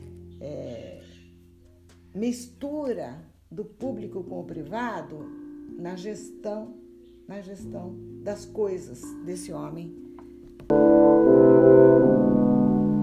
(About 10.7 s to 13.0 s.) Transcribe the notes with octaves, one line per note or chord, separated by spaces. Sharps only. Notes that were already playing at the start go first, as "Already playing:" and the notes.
Already playing: D3 A3 E4 B4
C3
C3
B2 D3 G#3 D4